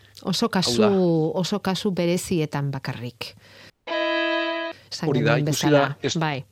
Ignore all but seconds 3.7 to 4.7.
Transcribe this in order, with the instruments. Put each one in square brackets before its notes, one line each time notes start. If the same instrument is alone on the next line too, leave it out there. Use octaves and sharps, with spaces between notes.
[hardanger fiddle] E4 D#5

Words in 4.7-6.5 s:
Hori da, ikusi da, ez, Bai.